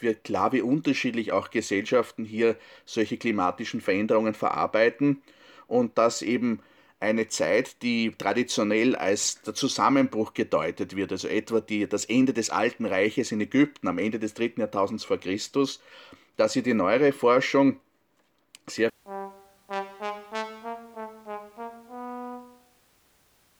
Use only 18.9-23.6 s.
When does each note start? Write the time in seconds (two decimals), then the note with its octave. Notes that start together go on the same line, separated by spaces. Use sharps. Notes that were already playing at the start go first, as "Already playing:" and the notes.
19.07 G3
19.70 G3
20.01 G#3
20.33 A3
20.64 A#3
20.95 A3
21.27 G#3
21.58 A#3
21.90 B3